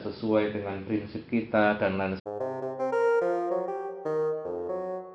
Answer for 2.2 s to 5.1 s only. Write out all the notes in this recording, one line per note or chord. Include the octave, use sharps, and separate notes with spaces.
G#2
C3
C3
C4
A#4
F3
F#3
G4
D#3
F2
F#3